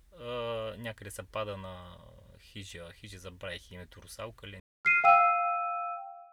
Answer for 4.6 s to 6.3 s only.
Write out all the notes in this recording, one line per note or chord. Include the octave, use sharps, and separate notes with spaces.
F6 C7 D#7
F5 G5 E6 D#7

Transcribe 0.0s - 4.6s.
А, някъде се пада на хижа, хижа забравих името Русалка ли?